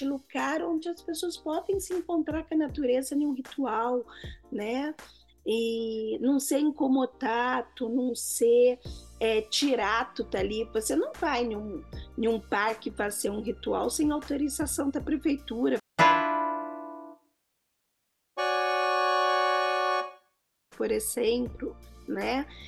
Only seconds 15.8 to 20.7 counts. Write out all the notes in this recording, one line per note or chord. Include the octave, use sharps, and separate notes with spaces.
D4 E4 F4 B4
F#4 C#5 D5 G#5 C#6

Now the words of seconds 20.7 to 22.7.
por exemplo, né?